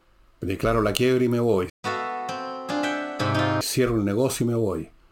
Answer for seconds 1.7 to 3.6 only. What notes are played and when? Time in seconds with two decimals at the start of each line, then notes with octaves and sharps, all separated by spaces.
1.84 B3 F#4 A4 E5 F5
2.29 C4
2.69 D4 F4 G#4
2.83 E5 F#5 G5
3.19 G#2 C3 C4 E5
3.34 D#4 F4